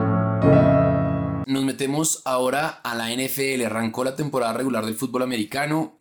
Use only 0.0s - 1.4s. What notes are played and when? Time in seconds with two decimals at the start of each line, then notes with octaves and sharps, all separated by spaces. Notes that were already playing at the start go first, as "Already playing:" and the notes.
Already playing: A2 F3 A3 C#4
0.41 F2 C#3 E3 A3 D#5
0.53 E5